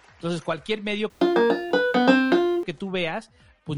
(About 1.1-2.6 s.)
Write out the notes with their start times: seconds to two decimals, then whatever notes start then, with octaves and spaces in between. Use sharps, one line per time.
1.21 F4
1.36 A#3
1.50 F4
1.73 B4
1.94 B3
2.07 C4
2.32 F4